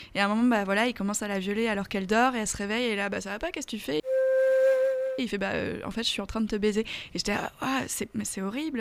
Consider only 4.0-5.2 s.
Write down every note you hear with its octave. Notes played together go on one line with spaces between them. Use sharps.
C5